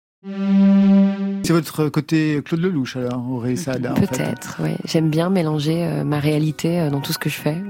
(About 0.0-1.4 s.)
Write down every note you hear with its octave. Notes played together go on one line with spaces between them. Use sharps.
G3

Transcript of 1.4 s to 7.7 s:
C'est votre côté Claude Lelouch alors, Aurélie Saada. en fait. Peut-être, oui. J'aime bien mélanger ma réalité dans tout ce que je fais.